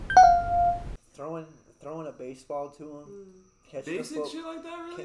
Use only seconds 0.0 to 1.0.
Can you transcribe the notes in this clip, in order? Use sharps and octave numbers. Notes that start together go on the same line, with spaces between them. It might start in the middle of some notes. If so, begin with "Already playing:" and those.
G6
F#5
F5